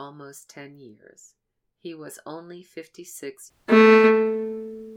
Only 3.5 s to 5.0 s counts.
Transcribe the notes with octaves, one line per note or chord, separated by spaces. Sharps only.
A3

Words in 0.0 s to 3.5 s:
almost 10 years. He was only 56